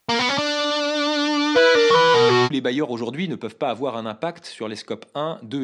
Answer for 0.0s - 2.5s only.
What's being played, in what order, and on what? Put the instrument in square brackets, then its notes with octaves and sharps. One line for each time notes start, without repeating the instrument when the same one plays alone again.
[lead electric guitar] A#3
B3
C#4
D4
[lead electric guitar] E4 [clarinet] B4
[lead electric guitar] D4 [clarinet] A#4
[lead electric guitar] F#3
[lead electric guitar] E3 [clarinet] B4
[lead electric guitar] B2 [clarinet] A#4
[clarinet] F#4